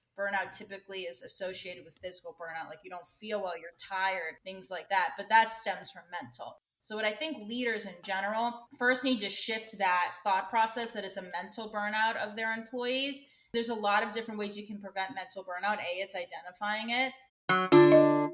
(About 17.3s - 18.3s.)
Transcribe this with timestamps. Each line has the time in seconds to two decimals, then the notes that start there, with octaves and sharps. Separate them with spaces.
17.49 F#3 F#6
17.72 D3 D4 F4
17.92 D#5